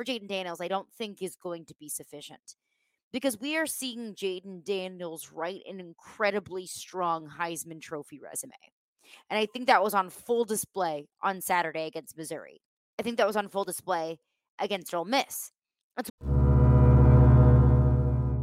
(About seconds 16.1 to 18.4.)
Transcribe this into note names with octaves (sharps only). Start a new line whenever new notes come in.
C#2 B2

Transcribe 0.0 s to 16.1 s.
Jayden Daniels, I don't think is going to be sufficient. Because we are seeing Jayden Daniels write an incredibly strong Heisman Trophy resume. And I think that was on full display on Saturday against Missouri. I think that was on full display against Ole Miss. That's